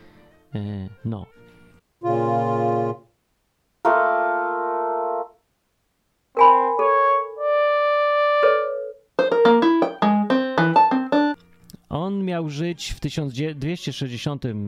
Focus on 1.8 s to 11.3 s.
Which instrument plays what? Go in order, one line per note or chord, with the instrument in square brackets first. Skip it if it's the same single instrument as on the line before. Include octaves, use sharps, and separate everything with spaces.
[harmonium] A#2 C#3 F4
[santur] A3 A#3 F4 A#4
[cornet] C4 [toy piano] A#4 G#5 B5
[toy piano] A4 [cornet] C#5
[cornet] D5
[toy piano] A4 B4 C#5
[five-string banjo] C5
A#4
A#3
E4
G5
G#3
C4
E3
A5
C4
D4